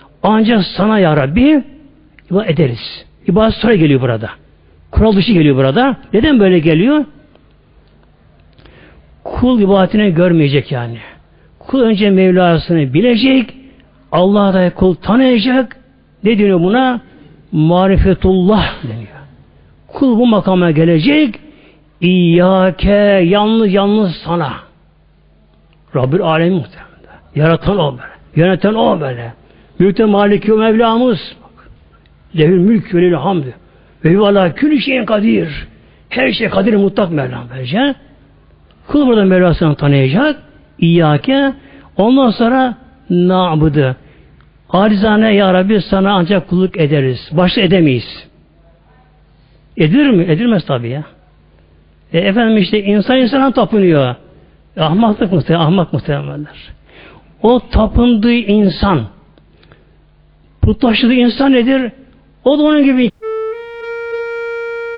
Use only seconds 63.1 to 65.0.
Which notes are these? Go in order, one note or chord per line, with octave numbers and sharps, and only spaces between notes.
A4
A#4
A#4
A#4